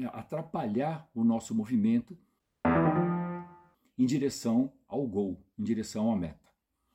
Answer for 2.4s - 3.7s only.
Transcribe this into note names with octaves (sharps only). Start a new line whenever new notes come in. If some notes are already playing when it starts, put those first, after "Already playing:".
E2
E3
D#3
F3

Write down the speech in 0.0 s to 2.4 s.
atrapalhar o nosso movimento